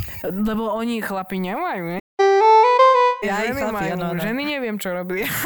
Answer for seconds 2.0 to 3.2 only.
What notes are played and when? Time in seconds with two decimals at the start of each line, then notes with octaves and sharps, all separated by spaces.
2.19 G4
2.41 A4
2.64 B4
2.79 C5
2.94 B4